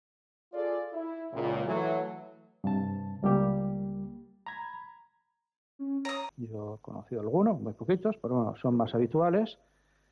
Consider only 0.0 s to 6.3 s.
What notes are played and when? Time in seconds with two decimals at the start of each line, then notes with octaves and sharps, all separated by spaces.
0.53 F4 G#4 A4 D5
0.93 E4
1.32 C#2 A#2
1.66 E3 F#3 A3
2.64 G2 C3 A5
3.22 C#2 G3 A#3 G4
4.46 A#5 B5 G#6
5.79 C#4
6.05 C#5 A#5 D#6